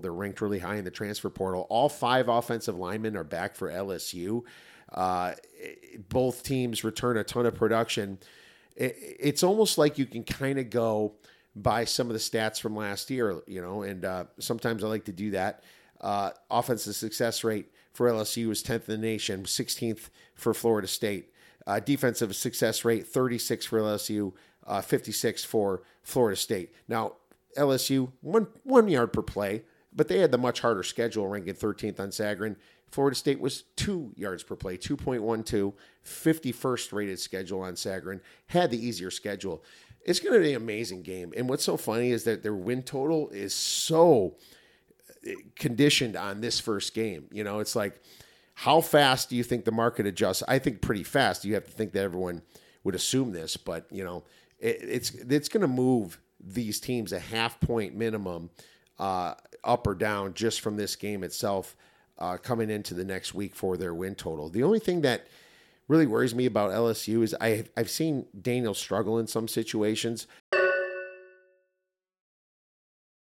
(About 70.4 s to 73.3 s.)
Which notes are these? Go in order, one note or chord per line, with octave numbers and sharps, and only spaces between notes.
F#4 C#5 F#6 A6 E7